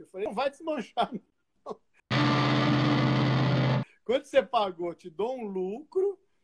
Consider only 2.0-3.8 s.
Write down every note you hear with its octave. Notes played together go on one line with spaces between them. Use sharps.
C2 D3